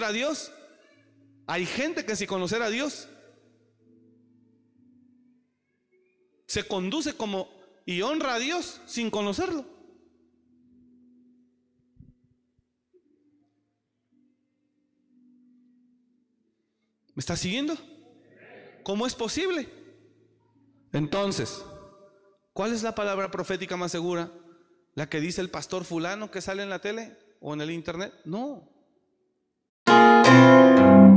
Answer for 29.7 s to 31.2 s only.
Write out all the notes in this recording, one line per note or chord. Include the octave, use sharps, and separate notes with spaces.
A#3 F4 G#4
B2 E3 C4 F4 C5
G2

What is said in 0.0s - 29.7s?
a Dios, hay gente que sin conocer a Dios, se conduce como y honra a Dios sin conocerlo. ¿Me está siguiendo? ¿Cómo es posible? Entonces, ¿cuál es la palabra profética más segura? ¿La que dice el pastor fulano que sale en la tele o en el internet? No.